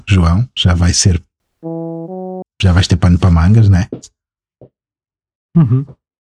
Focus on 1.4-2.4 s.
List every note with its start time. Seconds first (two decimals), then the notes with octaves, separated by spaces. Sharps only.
1.64 E3
2.08 F#3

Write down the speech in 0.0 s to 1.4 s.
João, já vai ser,